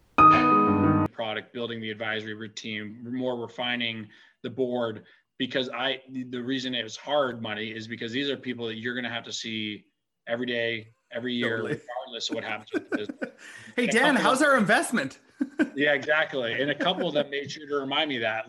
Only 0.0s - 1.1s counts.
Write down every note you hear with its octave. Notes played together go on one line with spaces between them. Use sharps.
D#3 D#6
B3
G#3
G2
D#3